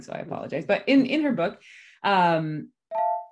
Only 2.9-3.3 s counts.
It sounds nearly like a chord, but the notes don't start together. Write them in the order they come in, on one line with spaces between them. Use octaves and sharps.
E5 A5 F5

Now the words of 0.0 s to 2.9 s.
So I apologize. But in, in her book, um,